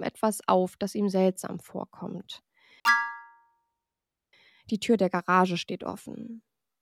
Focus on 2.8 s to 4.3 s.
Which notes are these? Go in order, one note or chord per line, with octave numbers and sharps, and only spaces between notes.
A#5 D6 F6 G#6 B6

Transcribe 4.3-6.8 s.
Die Tür der Garage steht offen.